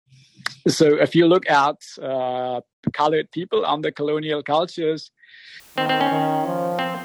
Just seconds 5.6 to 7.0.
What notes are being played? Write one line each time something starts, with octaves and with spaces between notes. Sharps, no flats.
D#3 C4
C4
C#4
D#3
F3
C4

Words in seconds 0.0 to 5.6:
So if you look at uh, colored people under colonial cultures